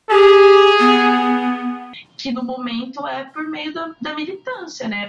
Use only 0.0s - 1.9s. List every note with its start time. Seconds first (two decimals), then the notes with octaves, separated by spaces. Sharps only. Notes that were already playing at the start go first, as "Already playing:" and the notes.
0.10 G4 G#4
0.80 B3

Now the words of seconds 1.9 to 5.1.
que no momento é por meio da, da militância, né?